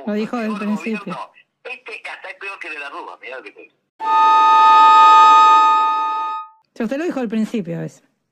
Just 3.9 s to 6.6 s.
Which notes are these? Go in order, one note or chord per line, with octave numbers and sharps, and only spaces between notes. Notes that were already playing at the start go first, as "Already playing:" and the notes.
A5 D#6